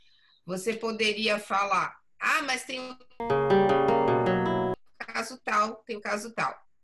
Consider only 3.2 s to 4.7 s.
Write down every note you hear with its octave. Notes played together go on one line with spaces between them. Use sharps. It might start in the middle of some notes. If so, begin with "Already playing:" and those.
Already playing: A#3
C#3
G3
C#3
A#3
B2
F#3
E4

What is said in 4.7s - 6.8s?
caso tal, tem o caso tal